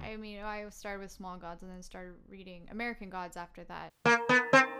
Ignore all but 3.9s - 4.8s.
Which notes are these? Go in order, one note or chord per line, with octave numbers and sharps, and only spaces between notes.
A#3
B3
C4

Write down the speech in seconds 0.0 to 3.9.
I mean, I started with Small Gods and then started reading American Gods after that,